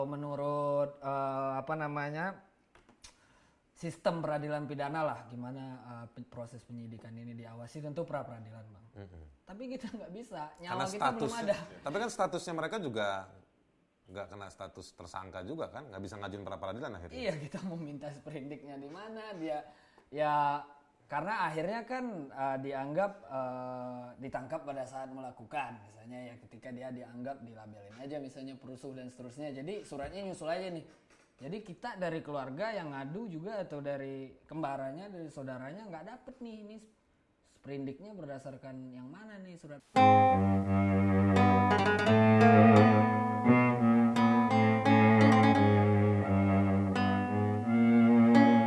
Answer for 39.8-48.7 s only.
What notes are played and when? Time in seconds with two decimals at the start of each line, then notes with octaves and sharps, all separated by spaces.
39.96 G#2 C4
40.31 G2
40.66 G2
41.36 B3
41.71 G#3
41.78 G3
41.85 G#3
41.99 G#3
42.06 A2 A3
42.41 A#3
42.76 B3
43.46 B2
43.80 A#2
44.16 A#2 B3
44.51 A2 C4
44.85 A2 C#4
45.21 C#4
45.32 C4
45.43 C#4
45.55 G#2 C#4
46.25 G2
46.95 G2 B3
47.30 G#2
47.65 A#2
48.35 C#4